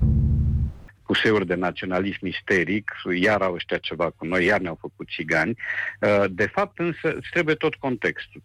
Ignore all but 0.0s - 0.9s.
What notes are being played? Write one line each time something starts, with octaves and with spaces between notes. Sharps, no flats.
E1 C#2 A2